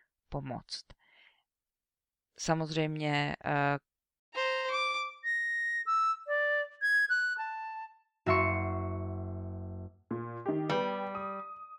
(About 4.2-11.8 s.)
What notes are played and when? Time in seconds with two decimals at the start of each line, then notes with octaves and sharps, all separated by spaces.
4.35 C5 A#5
4.71 D6
5.24 A#6
5.86 E6
6.27 D5
6.82 G#6
7.10 F#6
7.38 A5
8.26 F#1 F#4 E5 C6 C#6 C#7
10.11 A#2
10.46 D#3 G4
10.70 G3 B3 G4
11.15 D#6